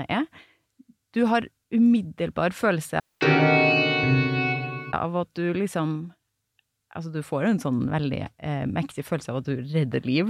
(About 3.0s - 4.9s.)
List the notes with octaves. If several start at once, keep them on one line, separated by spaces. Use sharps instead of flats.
B2 D3 D#3 C#4 F#4 G4 A#4
C3